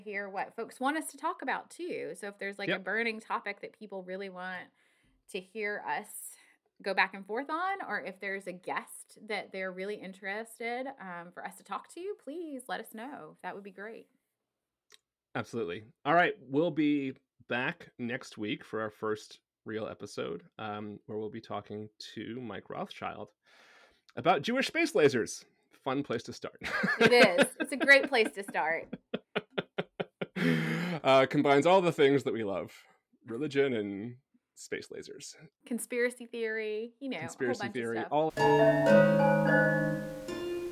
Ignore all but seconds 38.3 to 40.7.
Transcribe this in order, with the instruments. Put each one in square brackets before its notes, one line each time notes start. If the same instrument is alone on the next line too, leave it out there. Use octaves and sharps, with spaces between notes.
[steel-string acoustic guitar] D3 A#5 [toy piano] D#5 G#5
[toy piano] C#4 E5
[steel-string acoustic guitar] D#3 G#3 C#4 [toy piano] C5 C#5 A#5
[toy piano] C5 G#5
D4 C5 D#5
[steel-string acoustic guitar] F4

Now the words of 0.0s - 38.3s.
hear what folks want us to talk about too. So if there's like yep. a burning topic that people really want to hear us go back and forth on, or if there's a guest that they're really interested um, for us to talk to, please let us know. That would be great. Absolutely. All right. We'll be back next week for our first real episode um, where we'll be talking to Mike Rothschild about Jewish space lasers. Fun place to start. it is. It's a great place to start. Uh, combines all the things that we love religion and space lasers conspiracy theory you know conspiracy theory of all